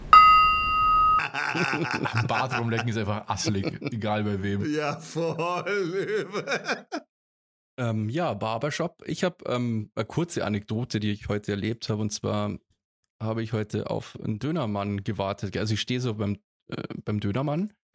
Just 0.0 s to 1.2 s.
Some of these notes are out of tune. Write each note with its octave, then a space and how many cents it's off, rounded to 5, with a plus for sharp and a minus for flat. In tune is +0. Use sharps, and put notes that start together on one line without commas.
D#6 +20